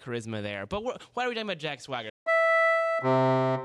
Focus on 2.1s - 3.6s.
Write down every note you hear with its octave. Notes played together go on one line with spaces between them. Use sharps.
E5
C3